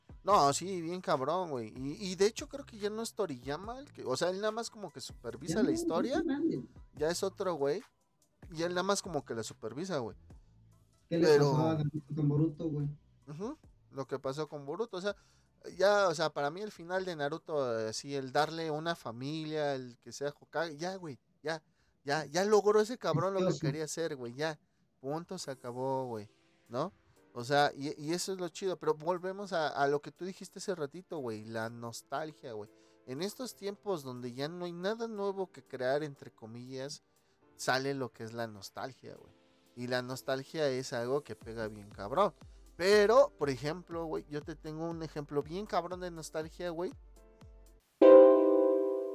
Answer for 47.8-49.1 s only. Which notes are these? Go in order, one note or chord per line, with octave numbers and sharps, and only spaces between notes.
D#4 E4 G4 B4 C5